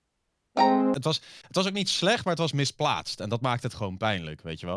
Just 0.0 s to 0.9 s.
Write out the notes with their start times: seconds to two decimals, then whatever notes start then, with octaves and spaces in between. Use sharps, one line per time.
0.57 G#3 A3 C4 G5 A#5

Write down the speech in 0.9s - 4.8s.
het, was, het was ook niet slecht, maar het was misplaatst. En dat maakt het gewoon pijnlijk, weet je wel.